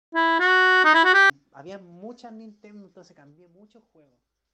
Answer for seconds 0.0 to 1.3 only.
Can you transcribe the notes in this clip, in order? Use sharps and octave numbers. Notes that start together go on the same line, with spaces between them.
E4
F#4
D#4
E4
F#4
G4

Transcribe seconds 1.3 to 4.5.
había muchas Nintendo, entonces cambié muchos juegos.